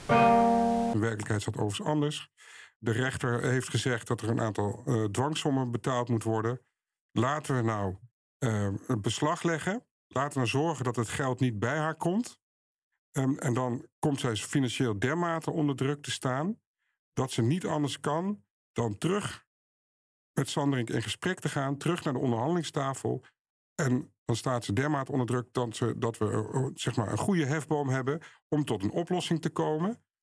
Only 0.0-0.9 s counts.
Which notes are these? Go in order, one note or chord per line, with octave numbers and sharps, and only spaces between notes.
G3 A#3 G6 D#7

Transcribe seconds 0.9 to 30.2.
In werkelijkheid zat overigens anders. De rechter heeft gezegd dat er een aantal uh, dwangsommen betaald moet worden. Laten we nou uh, beslag leggen. Laten we nou zorgen dat het geld niet bij haar komt. Um, en dan komt zij financieel dermate onder druk te staan. dat ze niet anders kan dan terug met Sanderink in gesprek te gaan. Terug naar de onderhandelingstafel. En dan staat ze dermate onder druk dat, ze, dat we eh, zeg maar, een goede hefboom hebben om tot een oplossing te komen.